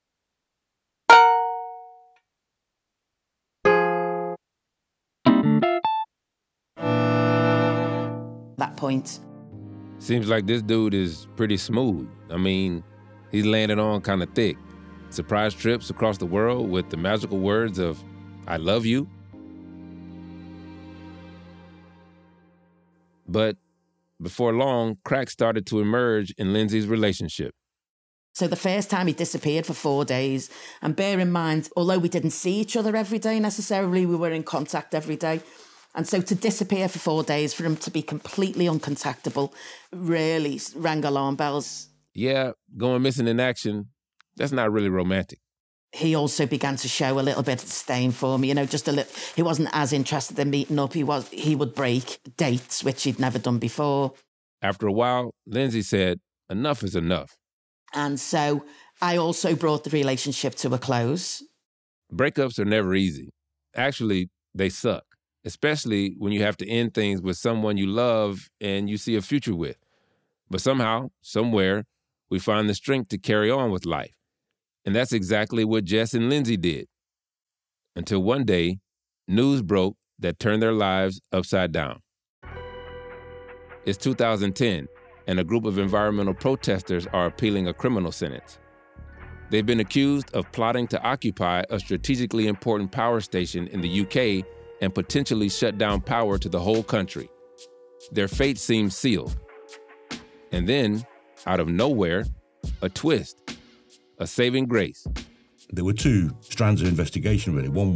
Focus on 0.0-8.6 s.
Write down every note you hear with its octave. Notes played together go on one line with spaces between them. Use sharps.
A#4 F#5
F3 G#4
G3 A#3 C4 D#4 E4
D3 A3
F4 E5 F5
A5
A#2 E3 D4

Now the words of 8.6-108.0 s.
that point. Seems like this dude is pretty smooth. I mean, he's landed on kind of thick. Surprise trips across the world with the magical words of, I love you. But before long, cracks started to emerge in Lindsay's relationship. So the first time he disappeared for four days. And bear in mind, although we didn't see each other every day necessarily, we were in contact every day. And so to disappear for four days, for him to be completely uncontactable, really rang alarm bells. Yeah, going missing in action, that's not really romantic. He also began to show a little bit of disdain for me, you know, just a little. He wasn't as interested in meeting up. He was. He would break dates, which he'd never done before. After a while, Lindsay said, "Enough is enough." And so I also brought the relationship to a close. Breakups are never easy. Actually, they suck, especially when you have to end things with someone you love and you see a future with. But somehow, somewhere, we find the strength to carry on with life. And that's exactly what Jess and Lindsay did. Until one day, news broke that turned their lives upside down. It's 2010, and a group of environmental protesters are appealing a criminal sentence. They've been accused of plotting to occupy a strategically important power station in the UK and potentially shut down power to the whole country. Their fate seems sealed. And then, out of nowhere, a twist, a saving grace. There were two strands of investigation, really. One